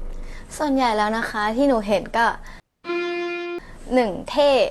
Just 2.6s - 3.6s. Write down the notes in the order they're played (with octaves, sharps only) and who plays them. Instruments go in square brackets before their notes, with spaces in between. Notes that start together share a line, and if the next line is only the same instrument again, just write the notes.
[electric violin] F4